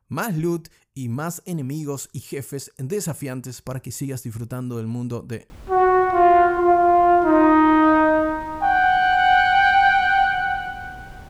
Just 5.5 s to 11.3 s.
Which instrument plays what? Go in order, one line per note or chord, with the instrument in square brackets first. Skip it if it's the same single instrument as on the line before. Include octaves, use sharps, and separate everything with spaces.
[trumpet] F#4
F4
F4
D#4
[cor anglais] F#5 [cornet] G5